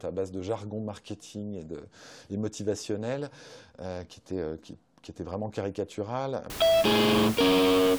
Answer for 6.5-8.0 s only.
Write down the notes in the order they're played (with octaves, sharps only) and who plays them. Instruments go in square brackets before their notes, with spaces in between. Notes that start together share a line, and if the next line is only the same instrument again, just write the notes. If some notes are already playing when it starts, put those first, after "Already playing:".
[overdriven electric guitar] E5
A2 G#4
C#4 A#4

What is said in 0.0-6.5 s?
à base de jargon marketing et, de, motivationnel, qui était qui était vraiment caricatural.